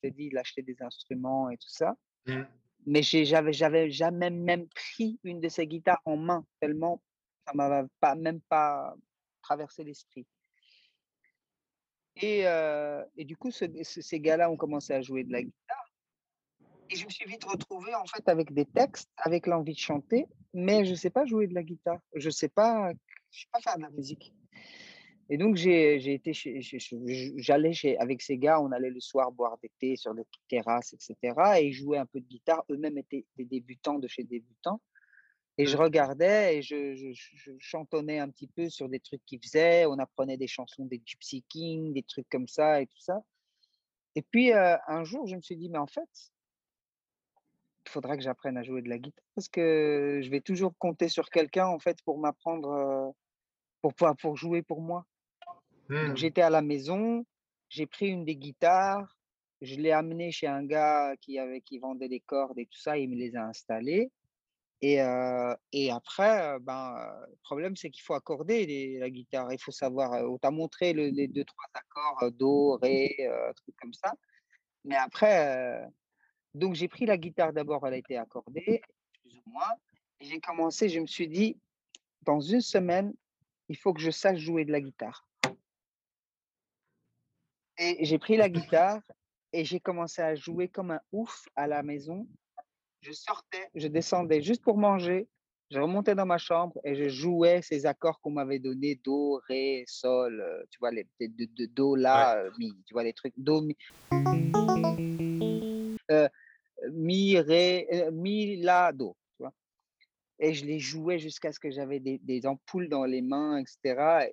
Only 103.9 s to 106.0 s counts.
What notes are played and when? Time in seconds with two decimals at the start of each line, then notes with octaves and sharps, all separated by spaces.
104.11 C#3 F4
104.26 F#4
104.33 E3
104.54 A3 G#4
104.68 F#4
104.76 E3
104.84 E4
104.98 E3
105.19 E3
105.41 A3
105.62 A3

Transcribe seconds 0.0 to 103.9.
t'ai dit, il achetait des instruments et tout ça. Mmh mais j'avais j'avais jamais même pris une de ces guitares en main tellement ça m'avait pas même pas traversé l'esprit et, euh, et, du coup ces gars-là ont commencé à jouer de la guitare et je me suis vite retrouvé en fait avec des textes avec l'envie de chanter mais je sais pas jouer de la guitare je sais pas je sais pas faire de la musique et donc, j'ai été j'allais avec ces gars, on allait le soir boire des thés sur des terrasses, etc. Et ils jouaient un peu de guitare. Eux-mêmes étaient des débutants de chez débutants. Et je regardais et je, chantonnais un petit peu sur des trucs qu'ils faisaient. On apprenait des chansons des Gypsy King, des trucs comme ça et tout ça. Et puis, euh, un jour, je me suis dit, mais en fait, faudra que j'apprenne à jouer de la guitare parce que je vais toujours compter sur quelqu'un, en fait, pour m'apprendre, euh, pour pouvoir pour jouer pour moi. Hmm. j'étais à la maison, j'ai pris une des guitares, je l'ai amené chez un gars qui, avait, qui vendait des cordes et tout ça, il me les a installées. Et, euh, et après, euh, ben, le problème, c'est qu'il faut accorder la guitare. Il faut savoir, euh, on t'a montré les deux, trois accords, Do, Ré, trucs comme ça. Mais après, donc j'ai pris la guitare d'abord, elle a été accordée, plus ou moins. Et j'ai commencé, je me suis dit, dans une semaine, il faut que je sache jouer de la guitare. Et j'ai pris la guitare et j'ai commencé à jouer comme un ouf à la maison. Je sortais, je descendais juste pour manger. Je remontais dans ma chambre et je jouais ces accords qu'on m'avait donnés do, ré, sol, euh, tu vois, les, de, do, la, mi, tu vois, les trucs, do, mi,